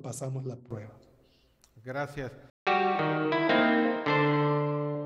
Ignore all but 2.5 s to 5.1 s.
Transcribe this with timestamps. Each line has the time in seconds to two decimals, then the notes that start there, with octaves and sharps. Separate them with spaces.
2.67 G3 F#4 G4
2.99 D#3
3.32 E4
3.49 A#3 C4 D#4
4.06 D3 D4 C5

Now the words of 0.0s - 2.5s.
pasamos la prueba. Gracias.